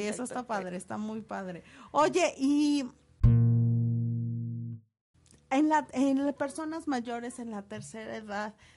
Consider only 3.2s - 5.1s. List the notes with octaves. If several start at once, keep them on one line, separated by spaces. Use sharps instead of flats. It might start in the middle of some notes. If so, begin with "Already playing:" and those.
A#2 E3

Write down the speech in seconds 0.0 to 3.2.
eso contacto. está padre, está muy padre. Oye, y